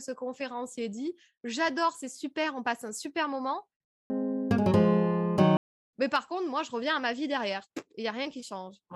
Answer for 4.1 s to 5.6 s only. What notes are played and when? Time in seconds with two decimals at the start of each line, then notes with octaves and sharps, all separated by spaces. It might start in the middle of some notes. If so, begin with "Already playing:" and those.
Already playing: G#3 C4
4.51 A#3
4.58 G#3
4.66 F#3
4.74 F3 G#3
5.38 D#3 F#3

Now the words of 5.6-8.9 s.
Mais par contre, moi, je reviens à ma vie derrière. Il n'y a rien qui change.